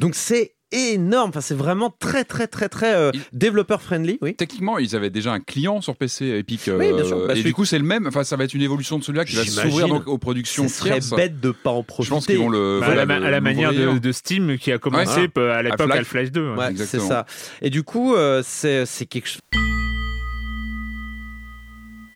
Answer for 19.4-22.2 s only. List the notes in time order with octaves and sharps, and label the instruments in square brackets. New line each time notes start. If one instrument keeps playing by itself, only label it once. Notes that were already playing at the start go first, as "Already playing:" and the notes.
[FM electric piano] A#1 A3 D#6 [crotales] B6 G7